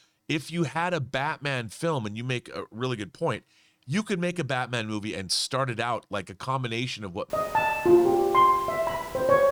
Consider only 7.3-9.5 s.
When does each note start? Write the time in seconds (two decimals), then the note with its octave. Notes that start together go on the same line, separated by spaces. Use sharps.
7.33 D#5
7.55 A5
7.86 F4
8.05 G4
8.35 C6
8.68 E5
8.87 B5
9.15 C5
9.29 C#5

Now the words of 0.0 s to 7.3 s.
if you had a Batman film, and you make a really good point, you could make a Batman movie and start it out like a combination of what